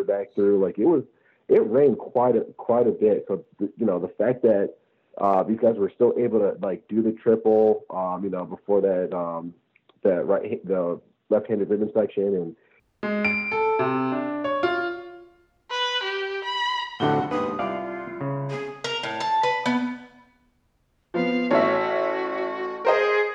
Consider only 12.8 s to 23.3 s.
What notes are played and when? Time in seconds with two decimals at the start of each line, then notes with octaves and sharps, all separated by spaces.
13.03 G#3
13.25 D7
13.51 A4
13.79 C3
14.12 D4
14.44 C#5
14.63 F4
15.71 B4
16.03 G4
16.44 B5
17.00 F2 A2 D3 F#4 F#5 G7
17.31 D#2 G#2 B4 D#6
17.59 C2 F4 D5 F5
18.21 C#3
18.50 G#4
18.84 A#4
19.03 A2
19.20 A5
19.43 B4
19.66 B3
21.14 F3 B3 F5
21.51 A1 F#4 C#5 E5
22.85 G#4 A#4 C5 D#5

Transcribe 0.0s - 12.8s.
back through. Like it was, it rained quite a quite a bit. So you know, the fact that uh, these guys were still able to like do the triple, um, you know, before that um, that right the left-handed rhythm section and